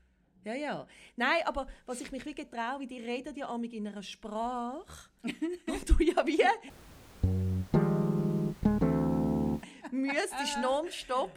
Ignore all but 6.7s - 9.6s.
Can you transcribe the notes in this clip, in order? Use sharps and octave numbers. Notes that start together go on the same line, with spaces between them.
F#2
D#3 F3 G3 G#3
D1 G#3
D2 E3 A3 C4